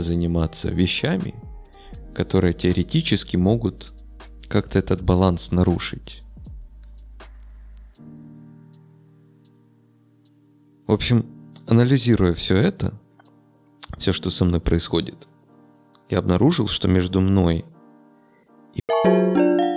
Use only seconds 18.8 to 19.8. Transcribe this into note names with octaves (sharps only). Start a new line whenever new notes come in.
A#4 E5 G#5 A5 C#6
F#3 F4 F#4 G#4 C5 E5
D4 F4 D5
F5 F#5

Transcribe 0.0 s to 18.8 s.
заниматься вещами– которые теоретически могут как-то этот баланс нарушить. В общем, анализируя все это, все, что со мной происходит, я обнаружил, что между мной и